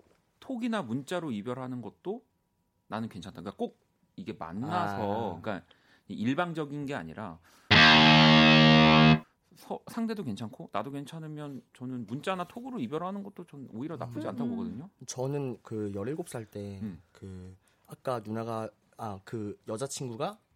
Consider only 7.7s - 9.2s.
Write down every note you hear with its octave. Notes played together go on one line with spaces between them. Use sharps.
D#2 G#2